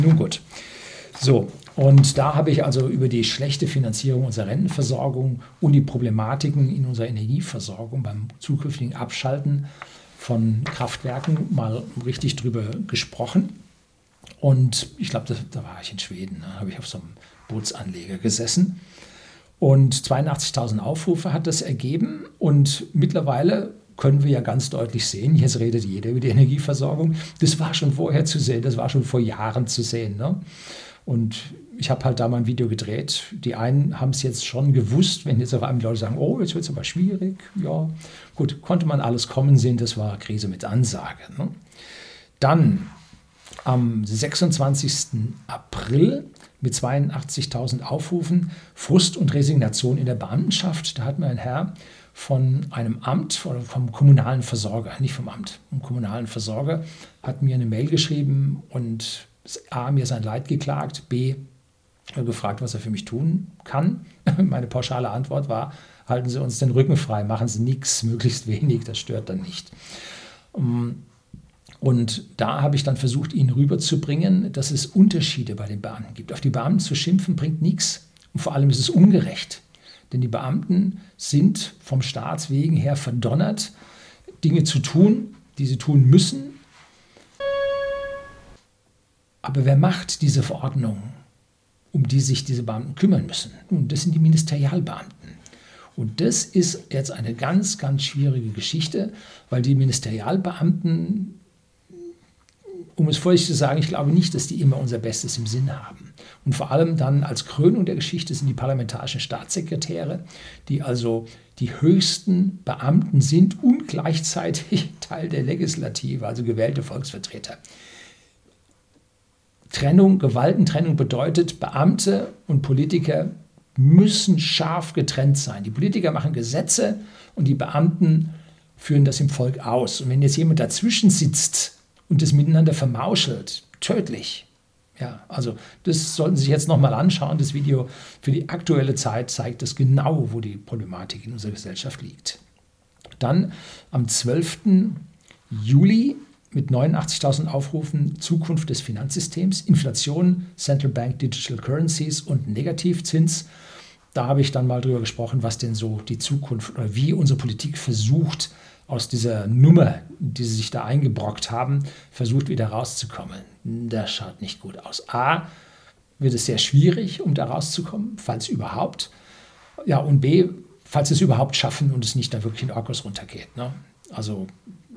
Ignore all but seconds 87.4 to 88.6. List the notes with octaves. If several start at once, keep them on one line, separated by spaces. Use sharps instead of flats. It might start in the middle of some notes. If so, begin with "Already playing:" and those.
Already playing: C#5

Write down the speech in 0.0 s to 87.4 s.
Nun gut. So, und da habe ich also über die schlechte Finanzierung unserer Rentenversorgung und die Problematiken in unserer Energieversorgung beim zukünftigen Abschalten von Kraftwerken mal richtig drüber gesprochen. Und ich glaube, da war ich in Schweden, da habe ich auf so einem Bootsanleger gesessen. Und 82.000 Aufrufe hat das ergeben. Und mittlerweile können wir ja ganz deutlich sehen, jetzt redet jeder über die Energieversorgung. Das war schon vorher zu sehen, das war schon vor Jahren zu sehen. Ne? Und ich habe halt da mal ein Video gedreht. Die einen haben es jetzt schon gewusst, wenn jetzt auf einmal Leute sagen, oh, jetzt wird es aber schwierig. Ja, gut, konnte man alles kommen sehen, das war Krise mit Ansage. Ne? Dann am 26. April mit 82.000 Aufrufen Frust und Resignation in der Beamtenschaft. Da hat mir ein Herr von einem Amt oder vom kommunalen Versorger, nicht vom Amt, vom kommunalen Versorger, hat mir eine Mail geschrieben und A, mir sein Leid geklagt, B, gefragt, was er für mich tun kann. Meine pauschale Antwort war, halten Sie uns den Rücken frei, machen Sie nichts, möglichst wenig, das stört dann nicht. Ähm, und da habe ich dann versucht, ihn rüberzubringen, dass es Unterschiede bei den Beamten gibt. Auf die Beamten zu schimpfen bringt nichts. Und vor allem ist es ungerecht. Denn die Beamten sind vom Staatswegen her verdonnert, Dinge zu tun, die sie tun müssen.